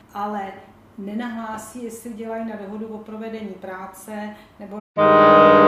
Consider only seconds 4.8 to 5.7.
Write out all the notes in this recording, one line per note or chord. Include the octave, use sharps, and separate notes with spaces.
G2 D#3 G#3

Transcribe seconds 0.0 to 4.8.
ale nenahlásí, jestli dělají na dohodu o provedení práce nebo